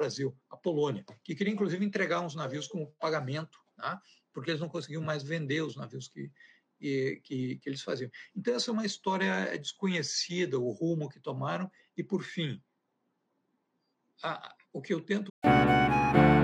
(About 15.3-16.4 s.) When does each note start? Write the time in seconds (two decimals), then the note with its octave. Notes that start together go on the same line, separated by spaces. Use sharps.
15.44 C#2 B2 A3 D4 F#5
15.67 F#5
15.90 G#5
16.14 D2 D3 F3 A3 F#5